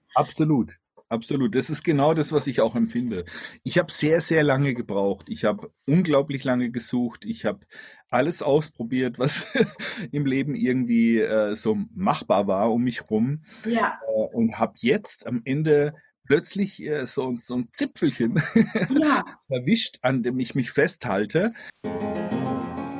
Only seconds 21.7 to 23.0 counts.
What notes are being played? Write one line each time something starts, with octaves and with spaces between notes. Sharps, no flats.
F2 G#3
F2 G#3
F3 G#3
C3 A#3
F2 C4
F2
F3 C#4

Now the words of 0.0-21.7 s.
Absolut. Absolut. Das ist genau das, was ich auch empfinde. Ich habe sehr, sehr lange gebraucht. Ich habe unglaublich lange gesucht. Ich habe alles ausprobiert, was im Leben irgendwie äh, so machbar war um mich rum. Ja. Äh, und habe jetzt am Ende plötzlich äh, so, so ein Zipfelchen ja. erwischt, an dem ich mich festhalte.